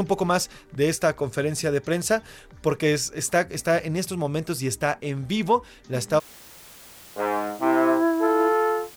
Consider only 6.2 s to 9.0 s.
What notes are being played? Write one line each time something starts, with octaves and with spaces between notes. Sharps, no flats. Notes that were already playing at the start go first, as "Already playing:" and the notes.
G#2
C3 E4
F4 A4